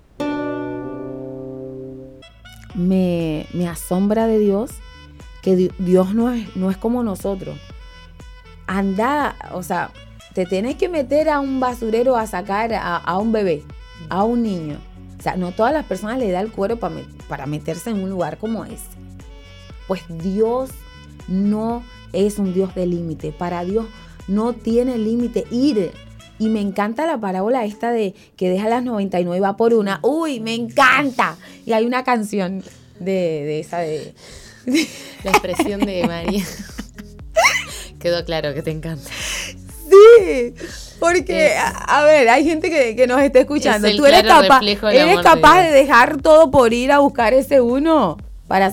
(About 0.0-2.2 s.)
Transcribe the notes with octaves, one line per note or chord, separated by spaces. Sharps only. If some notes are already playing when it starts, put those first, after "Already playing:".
B2 D4
C3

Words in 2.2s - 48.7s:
me, asombra de Dios, que Dios no es, no es como nosotros. Anda, o sea, te tienes que meter a un basurero a sacar a, un bebé, a un niño. O sea, no todas las personas le da el cuero para, para meterse en un lugar como ese. Pues Dios no es un Dios de límite. Para Dios no tiene límite ir. Y me encanta la parábola esta de que deja las 99 va por una. Uy, me encanta. Y hay una canción de, esa de... La expresión de María. Quedó claro que te encanta. Sí, porque, a, ver, hay gente que, nos está escuchando. Tú eres capaz, eres capaz de dejar todo por ir a buscar ese uno para